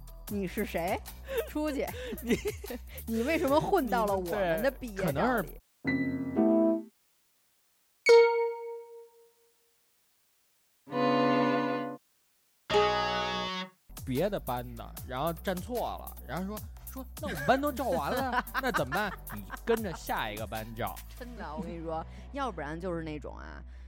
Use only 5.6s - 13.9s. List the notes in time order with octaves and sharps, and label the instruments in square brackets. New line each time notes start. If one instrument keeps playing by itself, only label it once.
[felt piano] F#1 F2 B6
[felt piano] A3 B3 G4 [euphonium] E4
[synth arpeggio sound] A#4 C#7
[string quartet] C#3 B3 D4 F4 B4
[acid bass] B1 [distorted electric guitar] F#3 [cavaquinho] G#4 D#5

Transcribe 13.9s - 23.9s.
别的班的，然后站错了，然后说说那我们班都照完了，那怎么办？你跟着下一个班照，真的，我跟你说，要不然就是那种啊，